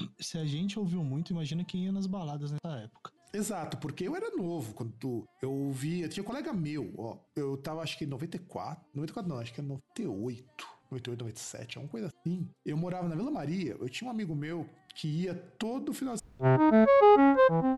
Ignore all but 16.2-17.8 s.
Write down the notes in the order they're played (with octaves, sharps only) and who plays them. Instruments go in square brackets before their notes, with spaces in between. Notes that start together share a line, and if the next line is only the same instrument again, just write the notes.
[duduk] C3
D#4
A3
C#5
G#4
C#4
C5
E3
C4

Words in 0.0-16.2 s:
se a gente ouviu muito, imagina quem ia nas baladas nessa época. Exato, porque eu era novo quando eu ouvi. Eu tinha um colega meu, ó. Eu tava acho que em 94. 94 não, acho que é 98. 98, 97, alguma coisa assim. Eu morava na Vila Maria, eu tinha um amigo meu que ia todo final de